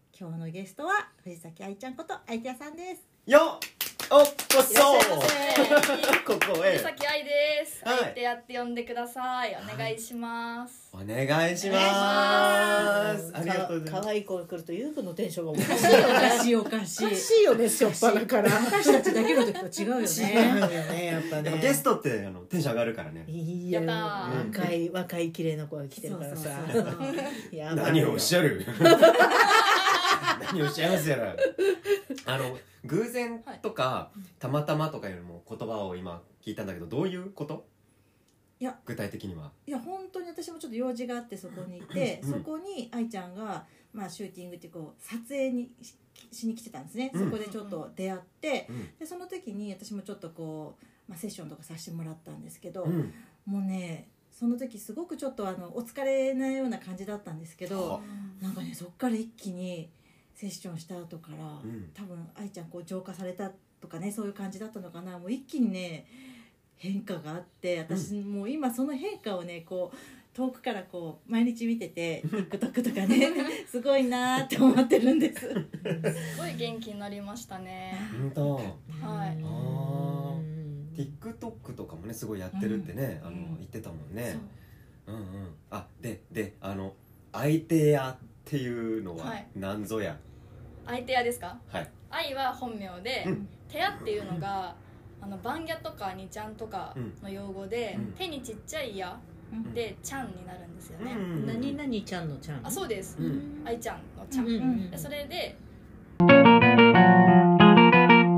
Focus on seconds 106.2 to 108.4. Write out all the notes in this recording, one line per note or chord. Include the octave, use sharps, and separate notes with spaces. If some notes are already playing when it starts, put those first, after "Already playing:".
Already playing: F3
A#2 C#4 C#5
A#3 A#4
A#2 B3 B4
A#3 A#4
F3 F#3 F#4
F3
F3 G#3 G#4
A#3 A#4
F3 B3 B4
A#3 A#4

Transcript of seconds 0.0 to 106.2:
今日のゲストは藤崎愛ちゃんこと相手屋さんです。よっおっこそいらっしゃいませ。ここへ。藤崎愛です。はい。相手やって呼んでください。お願いします。お願いします。ありがとうございます。かわいい子が来るとゆうくんのテンションがおかしい。よおかねしいおかしい。おかしいよねしょっぱなから。私たちだけの時と違うよ違うねよねやっぱね。でもゲストってあのテンション上がるからね。いややったー。若い若い綺麗な子が来てるからさ。そうそうそう。やばいよ。何をおっしゃる？何をおっしゃいますやら。あの偶然とか、たまたまとかよりも言葉を今聞いたんだけどどういうこと？いや。具体的には。いや本当に私もちょっと用事があってそこにいて、うん。そこに愛ちゃんが、まあ、シューティングってこう撮影にししに来てたんですね、うん。そこでちょっと出会ってうん。でその時に私もちょっとこう、まあ、セッションとかさせてもらったんですけど、うん。もうねその時すごくちょっとあのお疲れなような感じだったんですけはどなんかねそっから一気にセッションした後から、ん。多分愛ちゃんこう浄化されたとかねそういう感じだったのかな。もう一気にね変化があって私もう今その変化をねこう 遠くからこう毎日見てて TikTok とかね すごいなーって思ってるんです。すごい元気になりましたね。本当。はい。あー。うん TikTok とかもねすごいやってるってね、あのうん言ってたもんね。そううんうん。あでであの相手屋っていうのははい。何ぞや？相手屋ですか？はい、愛は本名で、うん。手屋っていうのが、あのバンギャとかニちゃんとかの用語で、うん。手にちっちゃい矢うん。でちゃんになるんですよね。うん。何々ちゃんのちゃん？あそうです。うん。愛ちゃんのちゃん。うんうんでそれで